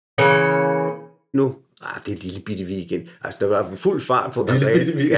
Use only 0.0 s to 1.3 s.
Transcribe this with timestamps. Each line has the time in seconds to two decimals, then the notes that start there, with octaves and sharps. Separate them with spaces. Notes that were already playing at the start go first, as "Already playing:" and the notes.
0.18 C#3 E3 A#3 C#5